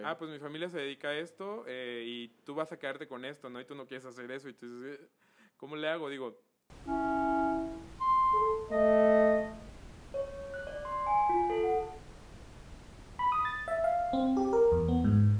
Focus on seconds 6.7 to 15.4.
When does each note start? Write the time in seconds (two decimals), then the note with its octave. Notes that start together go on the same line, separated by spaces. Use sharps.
6.87 C#4 E4
8.01 C6
8.33 A4
8.71 A3 D#5
10.14 C#5
10.54 F#6
10.67 D5
10.85 C6
11.07 G#5
11.29 F4
11.50 A4
11.64 F#5
13.19 B5
13.32 D#6
13.45 A6
13.68 E5
13.84 F5
14.13 C4
14.37 G4
14.53 A#4
14.72 E2
14.88 B3
15.04 G#2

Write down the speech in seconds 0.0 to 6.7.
ah, pues mi familia se dedica a esto eh, y tú vas a quedarte con esto, ¿no? Y tú no quieres hacer eso y tú dices, "Eh, ¿cómo le hago? Digo,